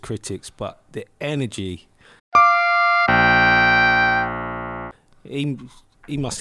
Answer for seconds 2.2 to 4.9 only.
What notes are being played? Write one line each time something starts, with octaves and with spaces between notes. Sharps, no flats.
F5 D6
A#1 G5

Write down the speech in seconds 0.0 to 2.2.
critics, but the energy